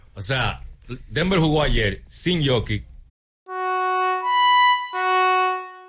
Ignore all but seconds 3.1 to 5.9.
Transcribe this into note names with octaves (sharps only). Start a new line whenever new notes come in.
F#4
B5
F#4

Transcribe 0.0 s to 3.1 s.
O sea, Denver jugó ayer sin Jokic,